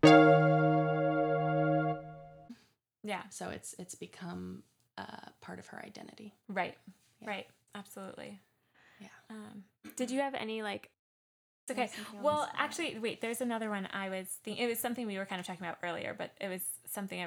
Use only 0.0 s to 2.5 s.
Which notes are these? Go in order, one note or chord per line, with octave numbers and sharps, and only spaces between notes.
D#3 C#5 F5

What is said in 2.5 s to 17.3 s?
yeah So it's it's become uh, part of her identity. right right absolutely Yeah. Um, did you have any like? Okay. Well, actually, wait. There's another one I was thinking. It was something we were kind of talking about earlier, but it was something I